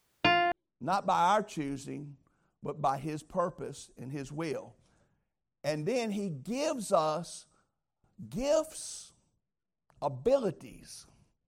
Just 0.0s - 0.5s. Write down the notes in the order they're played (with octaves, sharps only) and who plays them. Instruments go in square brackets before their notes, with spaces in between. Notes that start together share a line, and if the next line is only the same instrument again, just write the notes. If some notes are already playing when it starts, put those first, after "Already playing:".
[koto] F4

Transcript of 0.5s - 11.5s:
not by our choosing, but by his purpose and his will. And then he gives us gifts, abilities